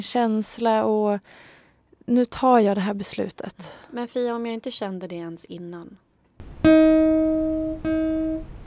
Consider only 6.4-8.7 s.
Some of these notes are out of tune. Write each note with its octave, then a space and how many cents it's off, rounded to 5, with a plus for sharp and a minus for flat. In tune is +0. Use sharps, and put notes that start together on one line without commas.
D#4 +25
D#4 +35